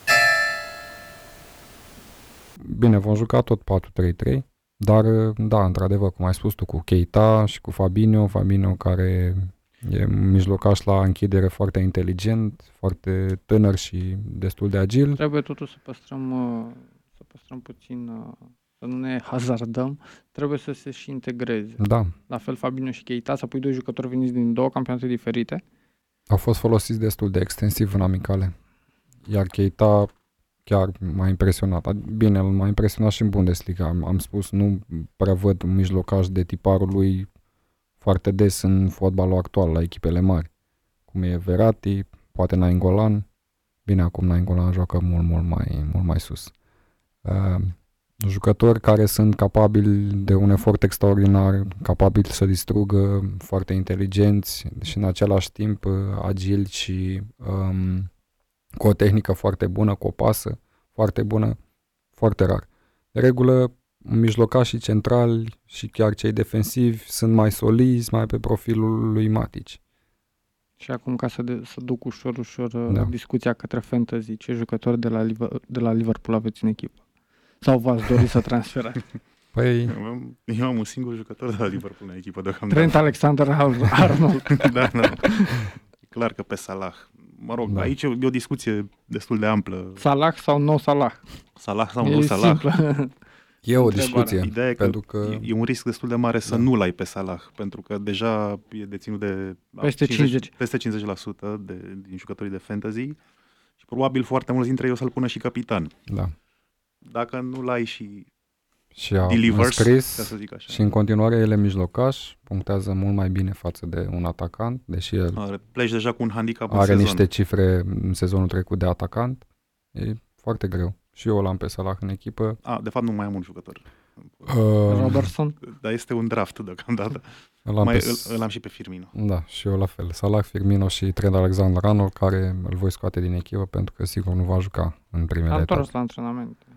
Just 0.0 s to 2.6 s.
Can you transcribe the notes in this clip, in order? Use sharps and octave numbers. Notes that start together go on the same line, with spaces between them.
D5 E5 F5 G#5 A5